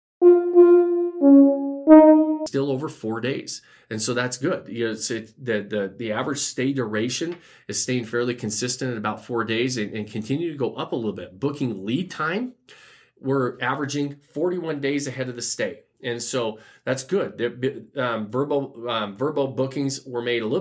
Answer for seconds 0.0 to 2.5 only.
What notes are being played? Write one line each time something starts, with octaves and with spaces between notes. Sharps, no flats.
F4
F4
C#4
D#4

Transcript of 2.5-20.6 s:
still over four days, and so that's good. You know, it, the the the average stay duration is staying fairly consistent at about four days, and, and continue to go up a little bit. Booking lead time, we're averaging 41 days ahead of the stay. And so that's good. Um, Vrbo, um, Vrbo bookings were made a little